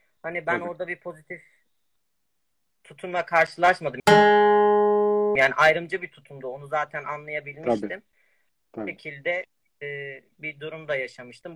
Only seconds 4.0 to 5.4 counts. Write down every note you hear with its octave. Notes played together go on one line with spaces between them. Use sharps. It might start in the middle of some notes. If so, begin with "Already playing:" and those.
G#3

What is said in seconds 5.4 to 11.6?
Yani ayrımcı bir tutumdu. Onu zaten anlayabilmiştim. Bu Tabii. şekilde e, bir durum da yaşamıştım.